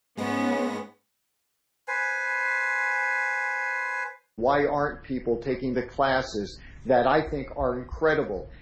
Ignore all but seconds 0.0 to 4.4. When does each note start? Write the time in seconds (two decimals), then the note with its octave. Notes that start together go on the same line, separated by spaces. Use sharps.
0.17 G#2 G#3 B3 C#4 A#6
1.88 B4 C5 G#5